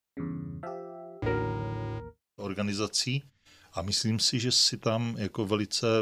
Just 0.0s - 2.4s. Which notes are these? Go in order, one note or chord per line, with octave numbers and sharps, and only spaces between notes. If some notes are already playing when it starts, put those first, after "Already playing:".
E2 G2 C#3
F3 G4 E5
A1 D#2 A2 D3 F#3 A#4